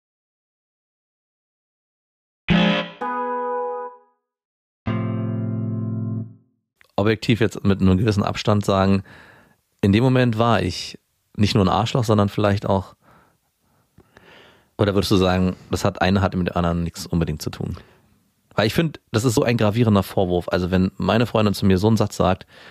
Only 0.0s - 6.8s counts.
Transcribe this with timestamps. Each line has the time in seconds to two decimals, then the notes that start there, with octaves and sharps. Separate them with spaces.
2.50 A#2 F3 G#3 D4
3.01 B3 G#4 B4
4.87 A2 C3 F3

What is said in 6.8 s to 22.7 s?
objektiv jetzt mit einem gewissen Abstand sagen, in dem Moment war ich nicht nur ein Arschloch, sondern vielleicht auch. Oder würdest du sagen, das hat eine hat mit der anderen nichts unbedingt zu tun? Weil ich finde, das ist so ein gravierender Vorwurf. Also wenn meine Freundin zu mir so einen Satz sagt,